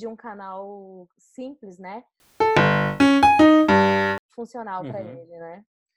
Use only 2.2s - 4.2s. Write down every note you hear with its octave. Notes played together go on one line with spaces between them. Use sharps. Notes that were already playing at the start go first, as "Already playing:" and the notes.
A4
G1
C#4
G#5
D#4
G2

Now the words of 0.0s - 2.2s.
de um canal simples, né?